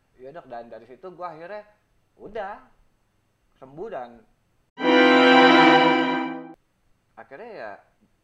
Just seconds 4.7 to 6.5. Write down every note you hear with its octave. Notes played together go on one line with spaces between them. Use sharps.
E3 C4 D#4 F4 G5 B5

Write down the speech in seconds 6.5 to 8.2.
akhirnya ya